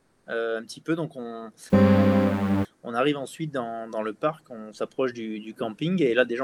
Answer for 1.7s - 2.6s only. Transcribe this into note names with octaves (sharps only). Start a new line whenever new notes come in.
G2 G3 G#3 C4 C#5